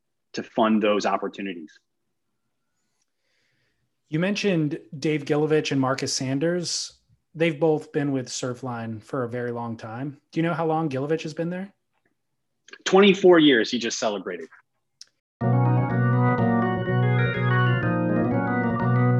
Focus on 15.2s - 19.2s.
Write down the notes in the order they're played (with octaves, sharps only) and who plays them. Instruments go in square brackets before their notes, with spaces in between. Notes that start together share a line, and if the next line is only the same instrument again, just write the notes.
[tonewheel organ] B2 F#3 A#3
C#4
D#4
C#4
B2 F#3 A#3
B3
A#2 F#3 A#3
F#4
B2 F#3 F#4
G#4
A#4
B2 F#3 G#4
F#4
F4
A#2 F3 D#4
G#3
A#3
B3
A#2 F#3 C#4
B3
A#3
B2 F#3 A#3
B3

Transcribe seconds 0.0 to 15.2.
to fund those opportunities You mentioned Dave Gilovich and Marcus Sanders. They've both been with Surfline for a very long time. Do you know how long Gilovich has been there? 24 years. He just celebrated.